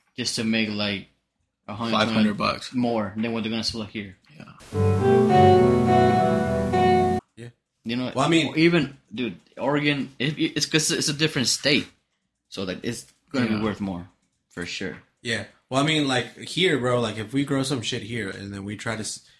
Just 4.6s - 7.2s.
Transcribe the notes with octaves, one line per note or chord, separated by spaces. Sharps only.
G2 D3 F#3
B2 A3 G4
G2 D3 F#3 A3 F#4
E2 B2 A3
F#2 E3 A3 F#4
A2 E3 G3
E2 B2 G3
F#2 E3 A3 F#4